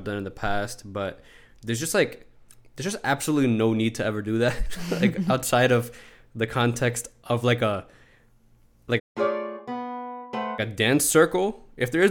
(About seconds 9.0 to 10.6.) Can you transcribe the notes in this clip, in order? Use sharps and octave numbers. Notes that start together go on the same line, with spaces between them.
A3 F4 G#4 C#5 D5
B3
A3 B4 C5 F#5